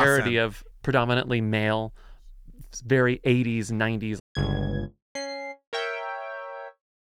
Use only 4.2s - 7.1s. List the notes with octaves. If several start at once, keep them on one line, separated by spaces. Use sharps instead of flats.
G1 C#2 G#6
C#4 C7
A#4 C#5 E5 G5